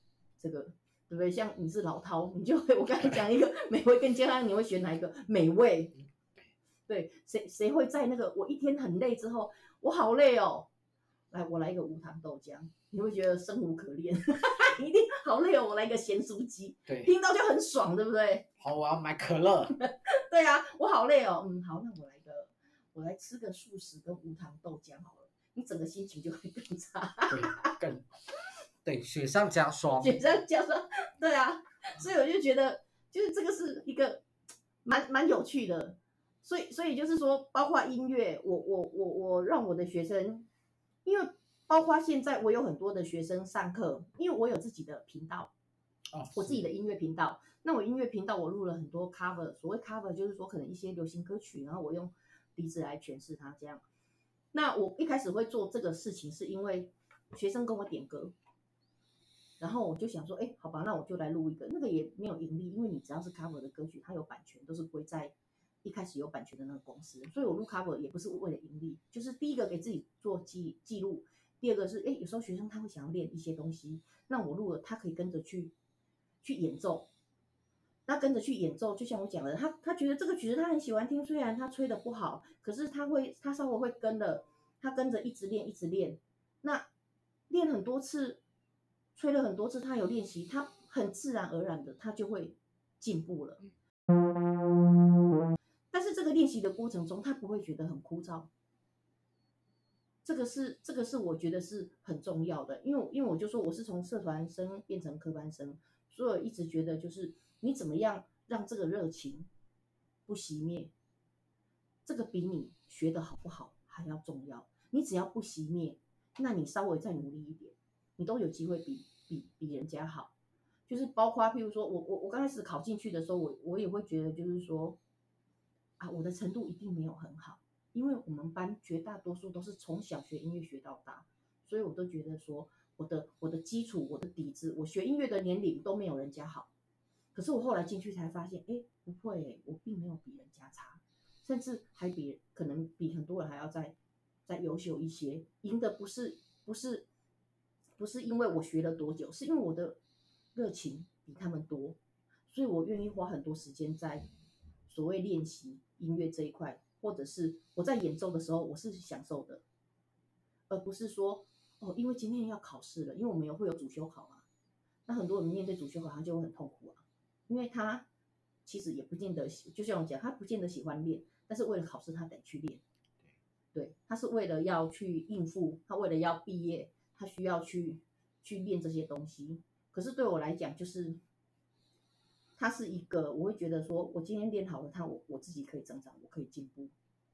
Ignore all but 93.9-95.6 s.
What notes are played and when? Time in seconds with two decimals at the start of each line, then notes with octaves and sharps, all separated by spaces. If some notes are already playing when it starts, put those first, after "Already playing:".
94.09 F3
94.35 F3
95.32 D#3
95.40 E3